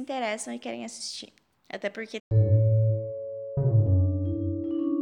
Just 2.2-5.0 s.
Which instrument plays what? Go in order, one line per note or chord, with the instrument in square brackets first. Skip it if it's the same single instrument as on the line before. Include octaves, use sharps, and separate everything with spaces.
[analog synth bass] A2 [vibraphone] A4 C#5
[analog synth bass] G2
A2
C#3
B2
A2
G2
[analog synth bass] F#2 [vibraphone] D4
[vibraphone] E4
E4
D4
C#4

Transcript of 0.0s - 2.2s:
interessam e querem assistir. Até porque